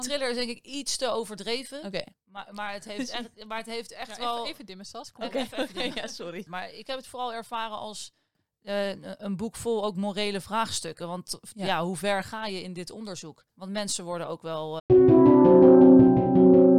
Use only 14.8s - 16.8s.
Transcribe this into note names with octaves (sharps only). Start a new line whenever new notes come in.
C3 F#4
C3 E4
C3 D4
F#3 C4
C4
C4
C3
C3
F#3
C4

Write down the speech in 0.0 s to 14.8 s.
thriller is denk ik iets te overdreven. Oké. Maar, maar, het heeft echt, maar het heeft echt Ja, wel... even, even dimmen, Sas. Kom Oké. ja, sorry. Maar ik heb het vooral ervaren als eh, een- boek vol ook morele vraagstukken. Want Ja. ja. hoe ver ga je in dit onderzoek? Want mensen worden ook wel,